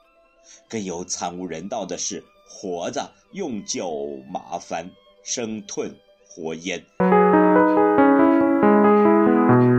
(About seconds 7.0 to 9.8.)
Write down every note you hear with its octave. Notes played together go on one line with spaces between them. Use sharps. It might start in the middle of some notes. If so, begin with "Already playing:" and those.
Already playing: F#3 B4
G#4
D#4
B4
G#4
C#4
E4
C#4
G#3
G#4
E4
B3
B2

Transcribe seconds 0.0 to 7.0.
更有惨无人道的是，活着用酒麻烦，生吞活咽。